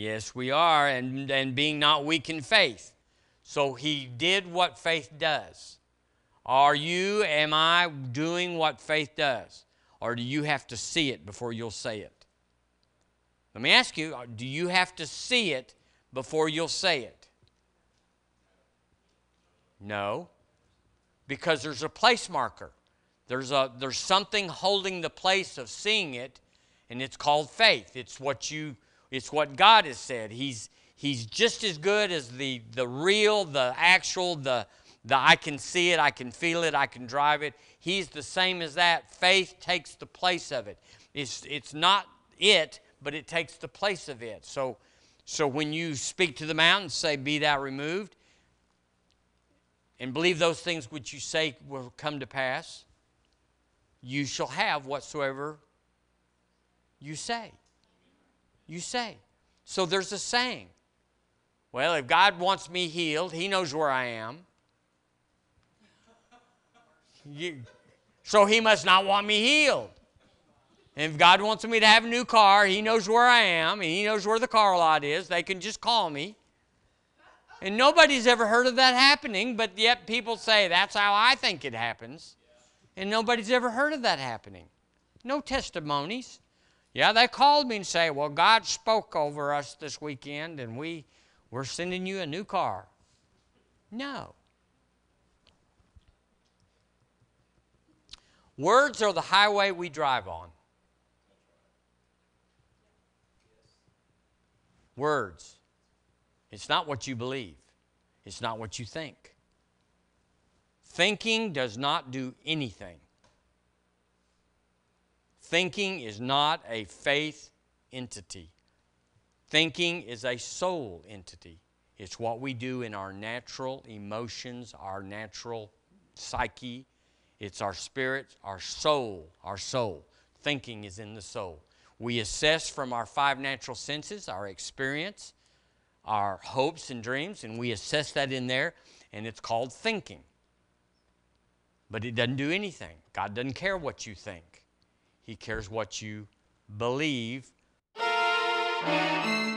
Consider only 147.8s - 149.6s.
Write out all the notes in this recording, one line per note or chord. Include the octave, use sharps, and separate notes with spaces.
F4 A4 A#4 F5
E3 D4 D#4 F#4
A3 E6 C7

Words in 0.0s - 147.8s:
Yes, we are, and, and being not weak in faith. So he did what faith does. Are you, am I doing what faith does? Or do you have to see it before you'll say it? Let me ask you uh, do you have to see it before you'll say it? No, because there's a place marker. There's, a, there's something holding the place of seeing it, and it's called faith. It's what you it's what God has said. He's he's just as good as the the real, the actual, the the I can see it, I can feel it, I can drive it. He's the same as that. Faith takes the place of it. It's it's not it, but it takes the place of it. So so when you speak to the mountain, say, Be thou removed, and believe those things which you say will come to pass, you shall have whatsoever you say you say. So there's a saying. Well, if God wants me healed, He knows where I am. You, so He must not want me healed. And if God wants me to have a new car, He knows where I am, and He knows where the car lot is. They can just call me. And nobody's ever heard of that happening, but yet people say that's how I think it happens. And nobody's ever heard of that happening. No testimonies. Yeah, they called me and say, "Well, God spoke over us this weekend, and we we're sending you a new car." No. Words are the highway we drive on. Words. It's not what you believe. It's not what you think. Thinking does not do anything. Thinking is not a faith entity. Thinking is a soul entity. It's what we do in our natural emotions, our natural psyche. It's our spirit, our soul, our soul. Thinking is in the soul. We assess from our five natural senses, our experience, our hopes and dreams, and we assess that in there, and it's called thinking. But it doesn't do anything. God doesn't care what you think. He cares what you believe